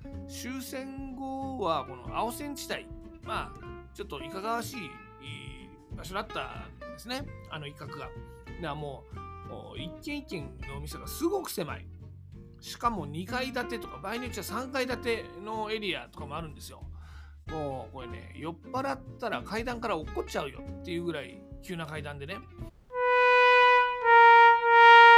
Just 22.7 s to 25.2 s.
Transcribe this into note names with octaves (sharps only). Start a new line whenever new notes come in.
B4
A#4
A#4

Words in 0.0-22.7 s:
終戦後はこの青線地帯まあちょっといかがわしい場所だったんですねあの一角が。だからもう一軒一軒のお店がすごく狭い。しかも2階建てとか場合によっては3階建てのエリアとかもあるんですよ。もうこれね酔っ払ったら階段から落っこっちゃうよっていうぐらい急な階段でね。